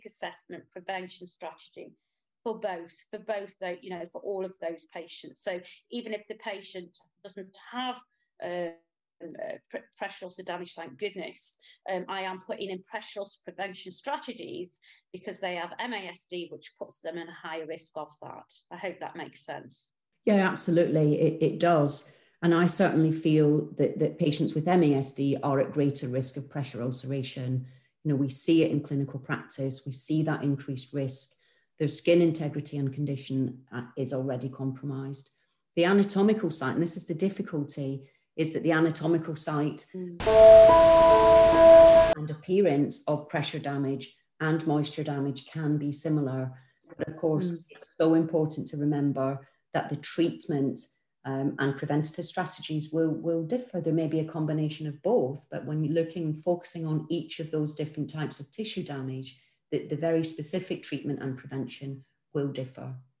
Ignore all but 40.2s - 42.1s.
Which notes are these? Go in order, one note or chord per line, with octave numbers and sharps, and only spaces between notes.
A3
E4 B4
A3
E4 B4
E4